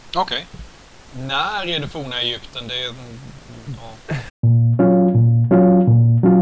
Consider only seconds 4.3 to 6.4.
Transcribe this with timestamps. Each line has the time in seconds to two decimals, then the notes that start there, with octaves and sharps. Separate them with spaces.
4.43 A#2
4.79 F#3 C#4 F4
5.14 A#2
5.51 F#3 C#4 F4
5.88 A#2
6.23 F#3 C#4 F4